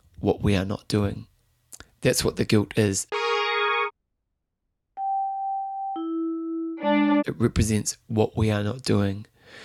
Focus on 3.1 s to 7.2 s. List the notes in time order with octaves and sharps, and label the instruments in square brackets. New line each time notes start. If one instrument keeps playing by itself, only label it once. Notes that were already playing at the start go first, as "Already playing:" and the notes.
[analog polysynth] G#4 A#4 C#6 D#6
[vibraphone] G5
E4
[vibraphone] G#3 [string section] D4